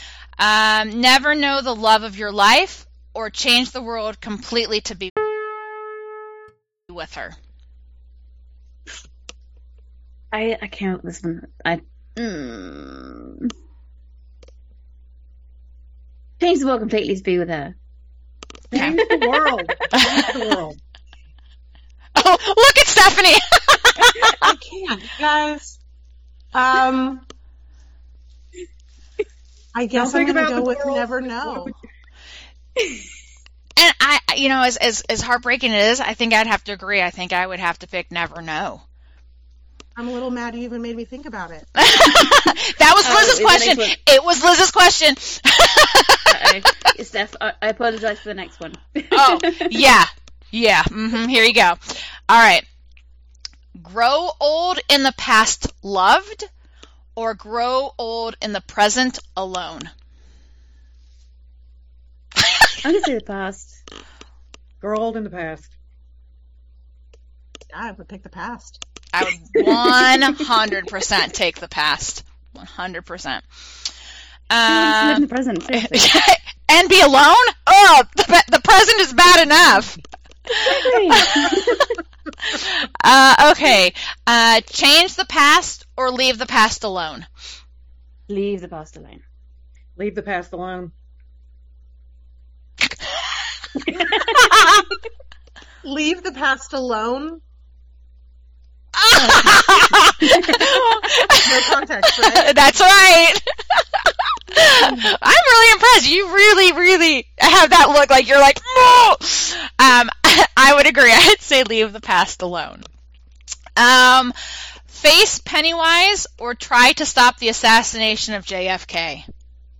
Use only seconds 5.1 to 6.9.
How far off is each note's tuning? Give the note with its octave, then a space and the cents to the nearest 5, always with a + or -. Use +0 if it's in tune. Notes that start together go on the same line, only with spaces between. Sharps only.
A4 -45